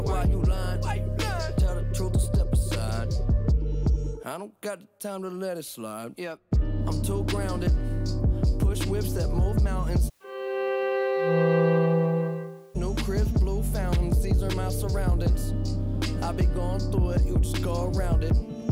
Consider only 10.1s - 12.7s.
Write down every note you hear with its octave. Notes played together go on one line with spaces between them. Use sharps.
G4 C5
E3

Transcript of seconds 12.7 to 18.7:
New cribs, blue fountains. These are my surroundings. I be going through it, you just go around it.